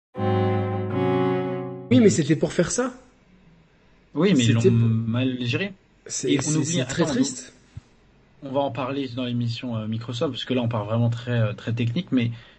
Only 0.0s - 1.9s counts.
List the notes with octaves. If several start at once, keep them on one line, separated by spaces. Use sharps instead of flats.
G#2 F#3 C4
C3 F#3 C#4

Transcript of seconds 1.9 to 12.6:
Oui, mais c'était pour faire ça. Oui, mais ils l'ont mal géré. C'est très triste. On va en parler dans l'émission Microsoft parce que là on parle vraiment très très technique, mais